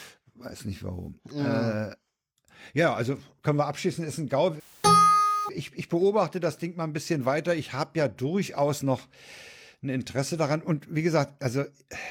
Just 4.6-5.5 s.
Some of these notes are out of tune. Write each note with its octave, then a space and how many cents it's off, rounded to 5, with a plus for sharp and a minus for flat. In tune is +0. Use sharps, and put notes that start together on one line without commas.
G#4 -5